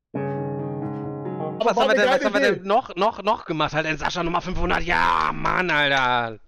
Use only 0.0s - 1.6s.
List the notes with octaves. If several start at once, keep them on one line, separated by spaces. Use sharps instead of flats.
G2 C#3
D#3
D#3
G#2
G#2
F#3
D#3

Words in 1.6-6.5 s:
aber Was war haben wir denn, was haben wir denn noch, noch, noch gemacht? Halt, ein Sascha Nummer 500. Ja, Mann, Alter.